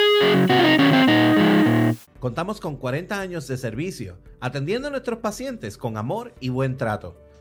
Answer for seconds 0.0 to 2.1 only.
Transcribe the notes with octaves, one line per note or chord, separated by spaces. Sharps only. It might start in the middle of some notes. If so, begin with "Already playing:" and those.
Already playing: G#4
C#3 F#3
C3 F#4
F4
D#4
D#3 F#3 C#4
C4
A#2 D#4
F3 G#3
A#2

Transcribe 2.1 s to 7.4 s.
Contamos con 40 años de servicio, atendiendo a nuestros pacientes con amor y buen trato.